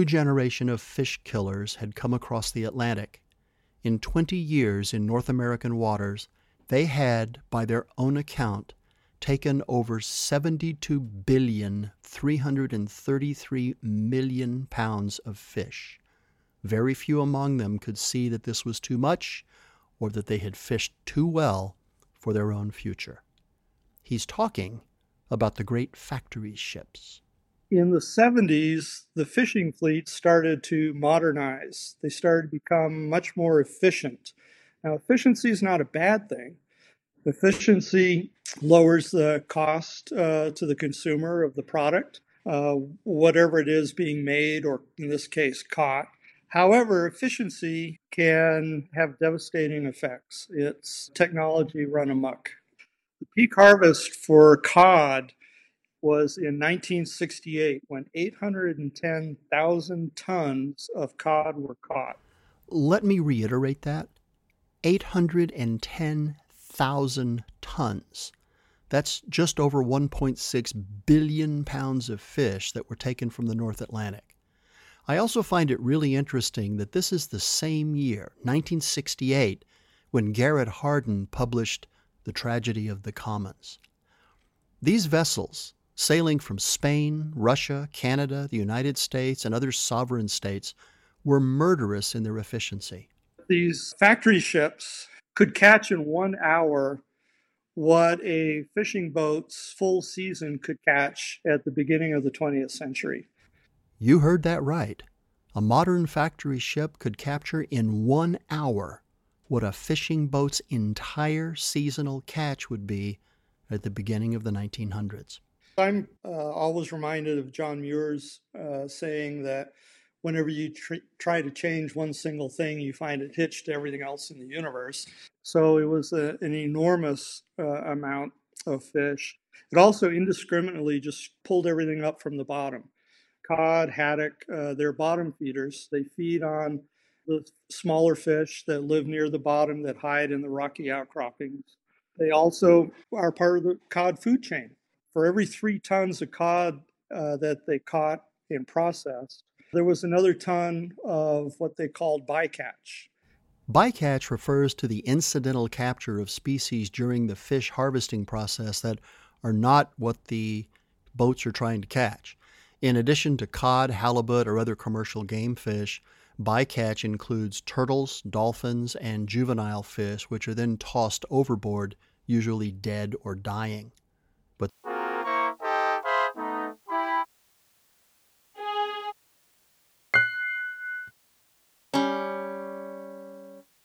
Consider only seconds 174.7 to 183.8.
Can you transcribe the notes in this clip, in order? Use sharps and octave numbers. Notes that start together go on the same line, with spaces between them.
A#3 C4 F4 F#4 G#4 A#4
A#3 E4 C5 A#5 C#6
D#4 G4 A4 C5 D#5 G5
G#4 C5 E5 F5 B5 C6
A3 B3 D#4
E4 G4 B5
G#4
F#6 C7
G3 C#4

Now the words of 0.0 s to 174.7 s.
generation of fish killers had come across the Atlantic. In 20 years in North American waters, they had, by their own account, taken over 72 billion 333 million pounds of fish. Very few among them could see that this was too much or that they had fished too well for their own future. He's talking about the great factory ships. In the 70s, the fishing fleet started to modernize. They started to become much more efficient. Now, efficiency is not a bad thing. Efficiency lowers the cost uh, to the consumer of the product, uh, whatever it is being made, or in this case, caught. However, efficiency can have devastating effects. It's technology run amok. The peak harvest for cod was in 1968 when 810,000 tons of cod were caught. Let me reiterate that 810,000 tons. That's just over 1.6 billion pounds of fish that were taken from the North Atlantic. I also find it really interesting that this is the same year, 1968, when Garrett Hardin published The Tragedy of the Commons. These vessels, sailing from Spain, Russia, Canada, the United States, and other sovereign states, were murderous in their efficiency. These factory ships could catch in one hour what a fishing boat's full season could catch at the beginning of the 20th century. You heard that right. A modern factory ship could capture in one hour what a fishing boat's entire seasonal catch would be at the beginning of the 1900s. I'm uh, always reminded of John Muir's uh, saying that whenever you tr- try to change one single thing, you find it hitched to everything else in the universe. So it was a, an enormous uh, amount of fish. It also indiscriminately just pulled everything up from the bottom. Cod, haddock, uh, they're bottom feeders. They feed on the smaller fish that live near the bottom that hide in the rocky outcroppings. They also are part of the cod food chain. For every three tons of cod uh, that they caught and processed, there was another ton of what they called bycatch. Bycatch refers to the incidental capture of species during the fish harvesting process that are not what the boats are trying to catch. In addition to cod, halibut, or other commercial game fish, bycatch includes turtles, dolphins, and juvenile fish, which are then tossed overboard, usually dead or dying. But